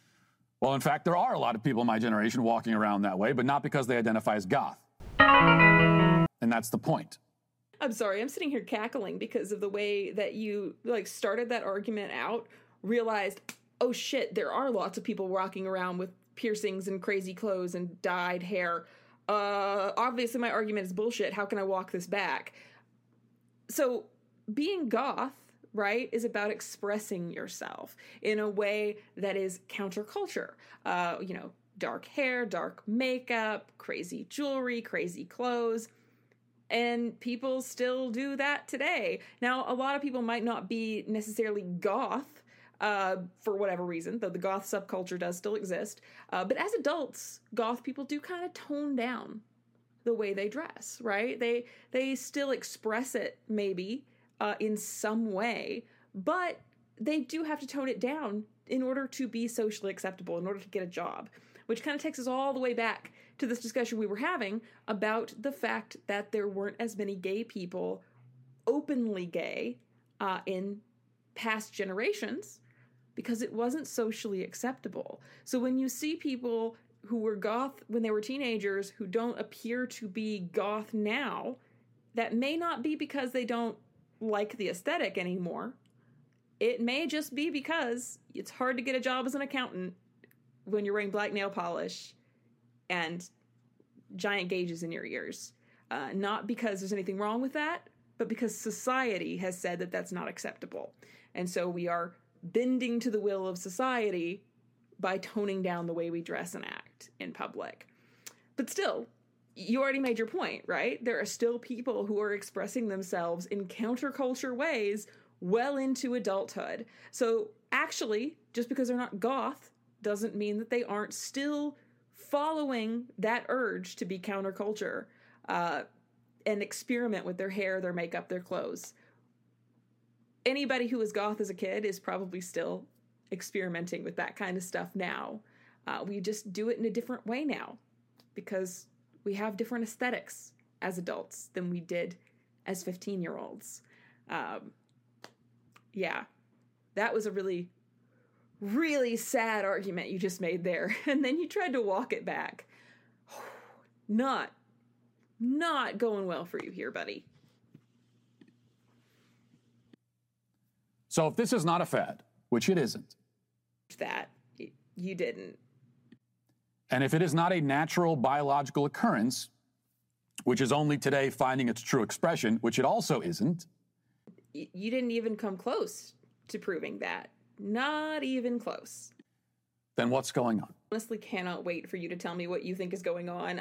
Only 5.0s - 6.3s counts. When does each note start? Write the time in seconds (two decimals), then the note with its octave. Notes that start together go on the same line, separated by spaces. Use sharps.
5.20 C#4 D#5
5.28 C#5
5.34 B4
5.40 E3
5.47 A#4
5.59 G#3 B4
5.79 E3
5.99 F#3